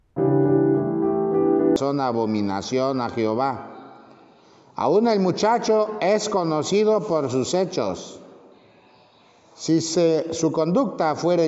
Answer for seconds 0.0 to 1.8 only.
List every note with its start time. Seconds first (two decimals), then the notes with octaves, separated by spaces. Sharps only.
0.16 C#3 E3 G3 D4
0.44 C#3 E3 G3 D4
0.74 E3 A3 E4 G4
1.02 E3 A3 E4 G4
1.30 E3 B3 D4 G4
1.59 E3 B3 D4 G4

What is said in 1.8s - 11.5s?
son abominación a Jehová. Aún el muchacho es conocido por sus hechos. Si su conducta fuere